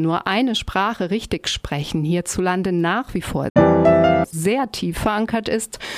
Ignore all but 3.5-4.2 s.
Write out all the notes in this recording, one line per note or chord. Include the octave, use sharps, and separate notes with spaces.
F2 E3 G3 D5
E5
F5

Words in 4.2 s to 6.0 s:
sehr tief verankert ist,